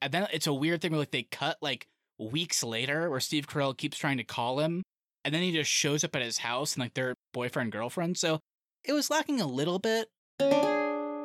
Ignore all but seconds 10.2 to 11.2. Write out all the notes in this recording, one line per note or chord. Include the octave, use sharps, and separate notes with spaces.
C#4
D4
G#4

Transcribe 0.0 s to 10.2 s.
And then it's a weird thing where like they cut like weeks later where Steve Carell keeps trying to call him. And then he just shows up at his house and like they're boyfriend, girlfriend. So it was lacking a little bit.